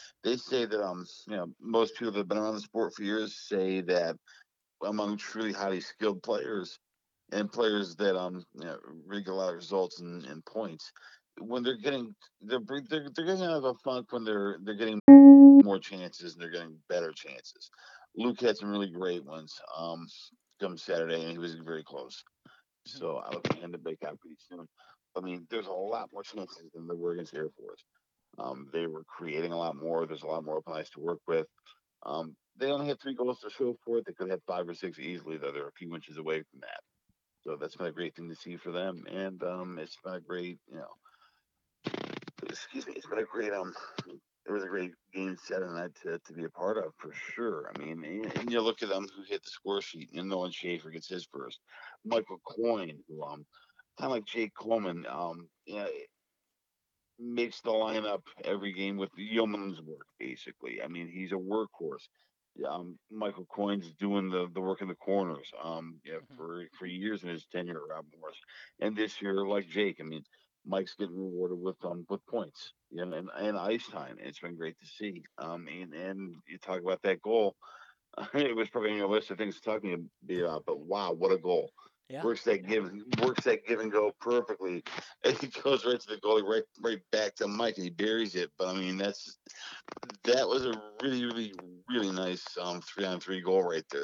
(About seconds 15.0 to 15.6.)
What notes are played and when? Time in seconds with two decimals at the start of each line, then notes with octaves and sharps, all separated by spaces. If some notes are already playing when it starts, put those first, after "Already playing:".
15.08 C#4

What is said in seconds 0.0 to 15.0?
They say that um, you know, most people that have been around the sport for years say that among truly highly skilled players and players that um, you know, really get a lot of results and, and points, when they're getting they're they're, they're getting out of a funk when they're they're getting